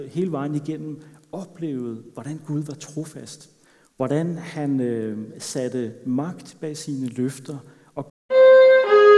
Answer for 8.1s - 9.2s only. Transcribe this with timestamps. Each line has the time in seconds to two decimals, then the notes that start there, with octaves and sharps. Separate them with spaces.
8.32 C5
8.87 G#4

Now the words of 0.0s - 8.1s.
hele vejen igennem oplevet, hvordan Gud var trofast. Hvordan han øh, satte magt bag sine løfter og